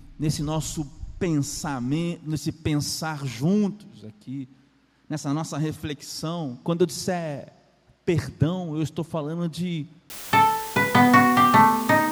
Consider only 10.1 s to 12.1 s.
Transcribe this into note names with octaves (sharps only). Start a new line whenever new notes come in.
A4
B4
B3
F#4
G4
A3
D#4